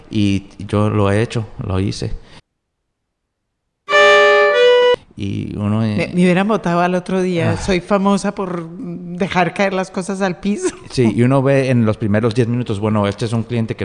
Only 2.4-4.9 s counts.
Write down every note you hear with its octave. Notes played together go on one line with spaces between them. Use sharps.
G#4 D5
B4